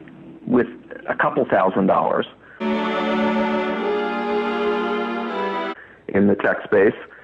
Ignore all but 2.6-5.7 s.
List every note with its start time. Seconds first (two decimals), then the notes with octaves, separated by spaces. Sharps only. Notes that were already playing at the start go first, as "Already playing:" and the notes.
Already playing: F#3 A3 D4
3.73 G3 A#3 D4 F4 G#4
5.26 G3 B3 E4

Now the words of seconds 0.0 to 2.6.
with a couple thousand dollars